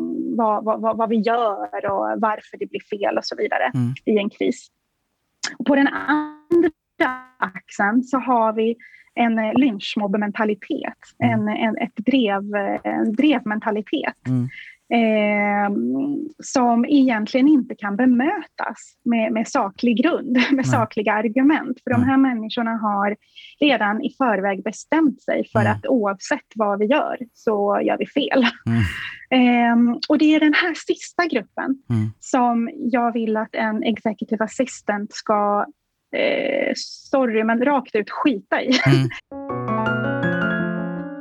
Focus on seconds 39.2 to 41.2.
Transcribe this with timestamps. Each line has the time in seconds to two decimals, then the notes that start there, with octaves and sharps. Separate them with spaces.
39.32 C#4
39.49 B2 C#6
39.68 A3 C#6
39.77 A5
39.86 B2 F6
40.04 C#4 F#6
40.23 F3 G#6
40.32 F#6
40.41 A3 F6
40.50 G#6
40.60 F3
40.77 C#4
40.96 D4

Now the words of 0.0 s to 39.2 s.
vad, vad, vad, vi gör och varför det blir fel och så vidare Mm. i en kris. Och på den andra axeln så har vi en eh, lynchmobbementalitet, Mm. en, en, ett drev, en drevmentalitet. Mm. Eh, som egentligen inte kan bemötas med, med saklig grund, med Nej. sakliga argument. För de här människorna har redan i förväg bestämt sig för mm. att oavsett vad vi gör så gör vi fel. Mm. Eh, och det är den här sista gruppen mm. som jag vill att en executive assistant ska eh, sorry, men rakt ut skita i. Mm.